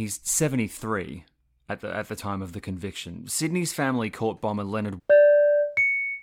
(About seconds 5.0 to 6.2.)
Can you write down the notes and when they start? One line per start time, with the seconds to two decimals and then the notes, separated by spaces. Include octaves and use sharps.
5.10 D5 G6
5.77 C#7